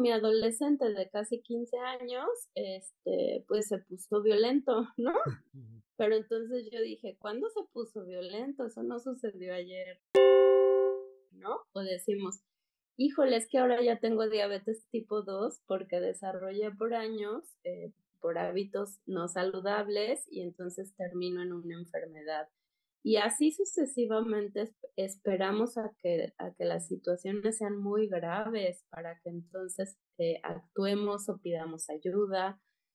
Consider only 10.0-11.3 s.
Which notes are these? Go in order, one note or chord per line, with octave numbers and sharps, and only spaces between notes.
G4 C5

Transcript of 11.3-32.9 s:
¿no? O decimos, híjole, es que ahora ya tengo diabetes tipo 2 porque desarrollé por años, eh, por hábitos no saludables y entonces termino en una enfermedad y así sucesivamente esperamos a que, a que las situaciones sean muy graves para que entonces eh, actuemos o pidamos ayuda.